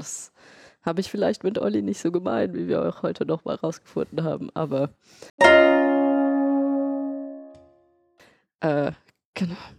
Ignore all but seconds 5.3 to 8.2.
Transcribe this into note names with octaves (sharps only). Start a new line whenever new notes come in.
C#4 F4 C#5 D#5 A#5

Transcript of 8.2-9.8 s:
äh, genau,